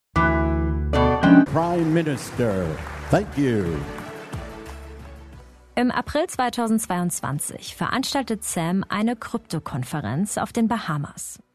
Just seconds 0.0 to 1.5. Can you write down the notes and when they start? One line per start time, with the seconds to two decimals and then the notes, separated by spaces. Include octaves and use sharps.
0.16 D2 E3 D6
0.93 B2 A4 D5
1.23 F3 F#3 G#3 C#4 D4 G5